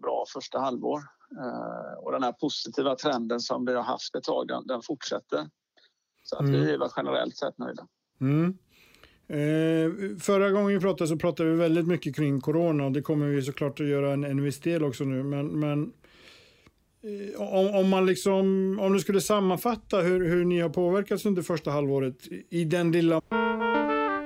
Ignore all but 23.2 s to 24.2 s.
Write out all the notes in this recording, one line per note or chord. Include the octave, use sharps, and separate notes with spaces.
A3 A#4
A#4
D4
A4
G4